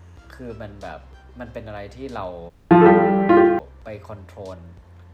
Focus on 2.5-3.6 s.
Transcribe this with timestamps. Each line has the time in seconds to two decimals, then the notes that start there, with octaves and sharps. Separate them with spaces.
2.71 F3 F4
2.81 A4
2.86 G3 G4
3.29 F4
3.37 G4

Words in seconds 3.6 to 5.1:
ไป control